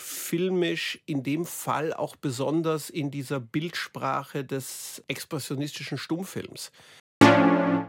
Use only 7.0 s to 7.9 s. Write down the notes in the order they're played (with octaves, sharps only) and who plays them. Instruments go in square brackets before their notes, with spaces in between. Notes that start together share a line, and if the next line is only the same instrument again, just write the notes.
[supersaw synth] A2 F3 C#4 D4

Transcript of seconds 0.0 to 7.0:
Filmisch in dem Fall auch besonders in dieser Bildsprache des expressionistischen Stummfilms